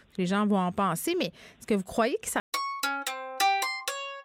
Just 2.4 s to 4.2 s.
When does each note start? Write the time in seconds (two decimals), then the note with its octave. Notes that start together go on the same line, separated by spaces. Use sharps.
2.54 C#6
2.83 C#4
3.07 C4
3.40 G4
3.62 C6
3.88 C#5